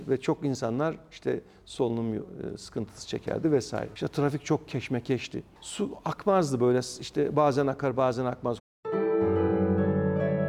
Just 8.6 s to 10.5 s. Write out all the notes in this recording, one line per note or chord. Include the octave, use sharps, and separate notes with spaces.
A4
G3 E4 G4
F#2
G4 B4
F#2
D3 A4 C#5
G3
C#5 D5 E5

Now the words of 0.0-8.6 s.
Ve çok insanlar işte solunum e, sıkıntısı çekerdi vesaire. İşte trafik çok keşmekeşti. Su akmazdı böyle işte bazen akar bazen akmaz.